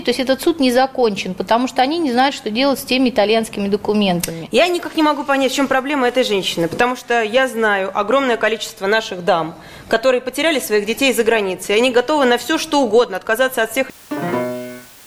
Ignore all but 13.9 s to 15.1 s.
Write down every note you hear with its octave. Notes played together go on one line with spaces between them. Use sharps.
D4
C#3
F3
A#2
B2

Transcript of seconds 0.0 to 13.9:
То есть этот суд не закончен, потому что они не знают, что делать с теми итальянскими документами. Я никак не могу понять, в чем проблема этой женщины, потому что я знаю огромное количество наших дам, которые потеряли своих детей за границей, они готовы на все, что угодно, отказаться от всех